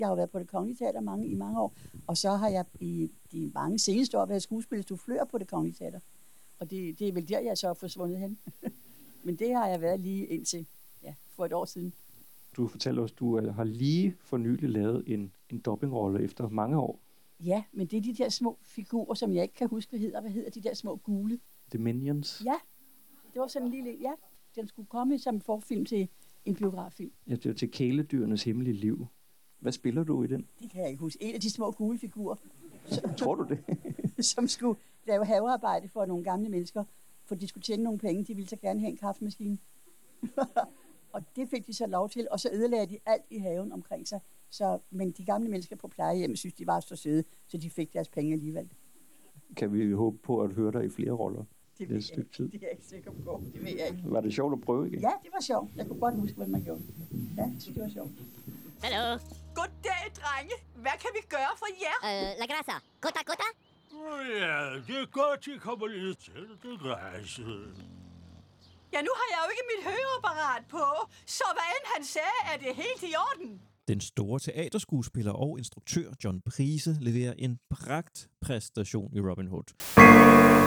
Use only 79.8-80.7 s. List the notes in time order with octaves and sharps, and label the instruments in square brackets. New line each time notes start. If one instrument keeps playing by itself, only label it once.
[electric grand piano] G1 A#3 C#6 B6 C7 D#7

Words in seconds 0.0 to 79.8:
Jeg har været på det kongelige teater mange, i mange år. Og så har jeg i de mange seneste år været skuespillerstuflør på det kongelige teater. Og det, det er vel der, jeg så er forsvundet hen. Men det har jeg været lige indtil ja, for et år siden. Du fortæller os, du øh, har lige for nylig lavet en, en dobbingrolle efter mange år. Ja, men det er de der små figurer, som jeg ikke kan huske, hvad hedder. Hvad hedder de der små gule? The Minions. Ja, det var sådan en lille... Ja, den skulle komme som forfilm til en biograffilm. Ja, det er til kæledyrenes hemmelige liv. Hvad spiller du i den? Det kan jeg ikke huske. En af de små gule figurer. Tror du det? som skulle lave havearbejde for nogle gamle mennesker, for de skulle tjene nogle penge. De ville så gerne have en kaffemaskine. og det fik de så lov til, og så ødelagde de alt i haven omkring sig. Så, men de gamle mennesker på plejehjem synes, de var så søde, så de fik deres penge alligevel. Kan vi håbe på at høre dig i flere roller? Det ved et stykke tid. Det er jeg ikke sikker på. Det ved jeg ikke. Var det sjovt at prøve igen? Ja, det var sjovt. Jeg kunne godt huske, hvad man gjorde. Ja, det var sjovt. Hallo. Goddag, drenge. Hvad kan vi gøre for jer? Øh, la grasa. Gota, gota. Ja, det er godt, I kommer lidt til det græs. Ja, nu har jeg jo ikke mit høreapparat på, så hvad end han sagde, er det helt i orden. Den store teaterskuespiller og instruktør John Prise leverer en pragt præstation i Robin Hood.